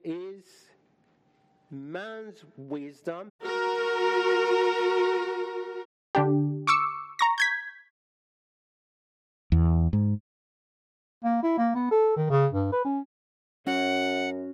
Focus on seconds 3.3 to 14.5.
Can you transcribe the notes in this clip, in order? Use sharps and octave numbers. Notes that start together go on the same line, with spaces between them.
F#4 A#4
D3 D4 G4
C#6 D6 E6 C#7
A#5 C#6 A#6
G6 G#6 B6
E2
G#2
A#3
E4
A#3
B3
A4
D#3
C#3
G2
B4
C#4
F#2 C#4 F#4 C#5 F#5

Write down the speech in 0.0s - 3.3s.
is man's wisdom